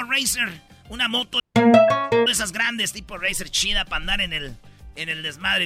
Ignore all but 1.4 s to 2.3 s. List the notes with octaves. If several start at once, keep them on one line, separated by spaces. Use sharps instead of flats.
A#3
E5
C#4
A#3